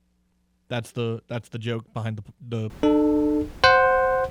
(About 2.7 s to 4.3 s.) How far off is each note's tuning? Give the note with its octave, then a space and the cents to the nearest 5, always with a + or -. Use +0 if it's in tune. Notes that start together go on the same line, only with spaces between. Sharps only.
D4 +40 A4 +0
C5 +0 F#5 +0